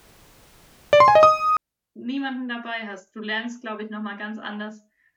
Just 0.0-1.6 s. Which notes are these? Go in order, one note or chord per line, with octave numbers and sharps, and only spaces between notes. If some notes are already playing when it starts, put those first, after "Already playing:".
D5
C6
G#5
D#5
D#6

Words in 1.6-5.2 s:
niemanden dabei hast, du lernst, glaube ich, nochmal ganz anders